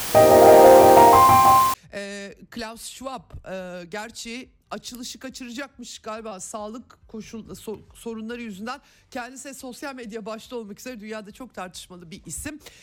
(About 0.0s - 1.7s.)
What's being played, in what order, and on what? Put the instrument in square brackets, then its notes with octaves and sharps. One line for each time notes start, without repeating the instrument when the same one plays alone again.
[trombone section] A#2 F3 D#4 G4 A#4 [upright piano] D#5 G5
[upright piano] D#5 G5
F5
D#5 G5
C5 F5
D#5 G5
F5 A#5
G5 C6
G5 C6
G5 C6